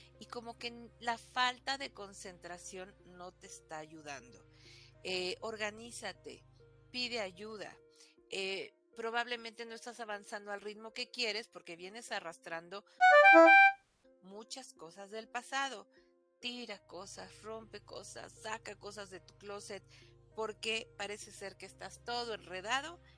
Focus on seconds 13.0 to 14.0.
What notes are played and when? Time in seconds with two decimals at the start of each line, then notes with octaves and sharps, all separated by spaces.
13.01 F#5
13.12 D5
13.23 G5
13.34 E4
13.46 G5